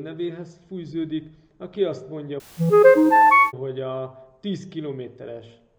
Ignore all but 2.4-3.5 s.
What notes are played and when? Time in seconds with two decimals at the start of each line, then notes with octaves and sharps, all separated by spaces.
2.59 E3
2.71 G#4
2.84 C5
2.96 D#4
3.11 A5
3.31 C#6